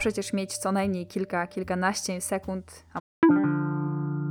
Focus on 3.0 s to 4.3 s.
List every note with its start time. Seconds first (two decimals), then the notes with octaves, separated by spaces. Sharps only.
3.23 E4
3.29 F3 D4
3.36 G3
3.44 D3 F3